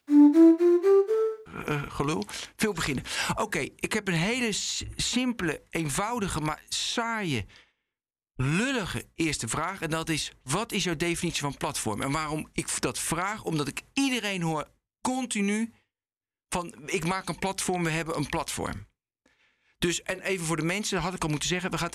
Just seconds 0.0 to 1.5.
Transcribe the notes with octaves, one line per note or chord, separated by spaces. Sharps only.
D4
E4
F4
G4
A4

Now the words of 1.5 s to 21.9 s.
eh, gelul. Veel beginnen. Oké, ik heb een hele simpele, eenvoudige, maar saaie, lullige eerste vraag. En dat is: wat is jouw definitie van platform? En waarom ik dat vraag? Omdat ik iedereen hoor continu van: ik maak een platform, we hebben een platform. Dus, en even voor de mensen, dat had ik al moeten zeggen, we gaan het